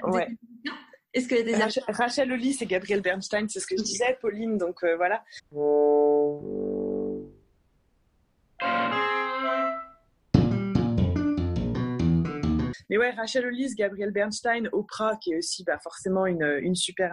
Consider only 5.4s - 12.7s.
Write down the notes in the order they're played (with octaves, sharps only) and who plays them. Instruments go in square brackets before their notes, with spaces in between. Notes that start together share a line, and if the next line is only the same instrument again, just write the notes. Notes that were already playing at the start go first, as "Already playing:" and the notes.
[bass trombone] D3
G1
[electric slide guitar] A#2 C#4 C5 [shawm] F5
[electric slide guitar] C4 [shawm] G#4
[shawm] E5
[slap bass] A#2
G3
A#2
F2
D4
F2
A#1
B2
E2
D3
D#2
B2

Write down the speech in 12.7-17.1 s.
Mais ouais, Rachel Hollis, Gabriel Bernstein, Oprah, qui est aussi bah, forcément une, une super